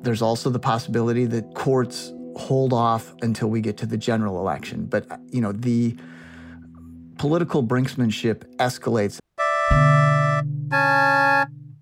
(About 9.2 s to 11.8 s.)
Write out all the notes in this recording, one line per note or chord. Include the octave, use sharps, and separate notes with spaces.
D5 E5
B2 D3
C#4 G#5 A5